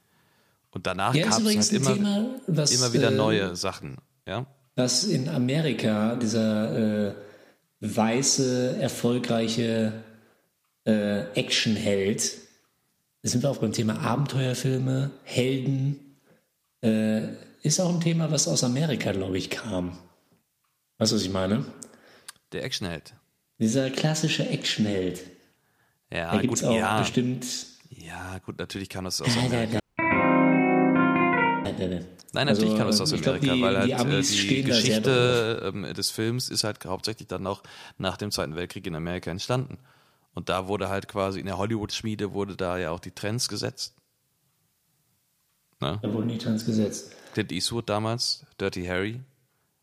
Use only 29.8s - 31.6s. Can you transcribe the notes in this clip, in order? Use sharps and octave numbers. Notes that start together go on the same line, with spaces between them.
E4
E3 G3 C4 D#4 F4
F#4
F4
F4
B4
A#4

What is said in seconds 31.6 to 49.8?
nein, nein, nein. Nein, natürlich Also, kam das aus ich glaub, Amerika, die, weil halt die äh, Amis die sehr drauf. Geschichte ähm, des Films ist halt hauptsächlich dann auch nach dem Zweiten Weltkrieg in Amerika entstanden. Und da wurde halt quasi in der Hollywood-Schmiede wurde da ja auch die Trends gesetzt. Ne? Da wurden die Trends gesetzt. Clint Eastwood damals, Dirty Harry,